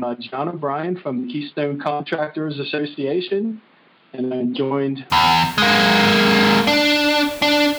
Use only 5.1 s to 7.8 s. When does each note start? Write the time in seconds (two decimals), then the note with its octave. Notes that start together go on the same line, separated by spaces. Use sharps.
5.12 E2
5.58 G#3 A#3
6.67 D4
7.42 D4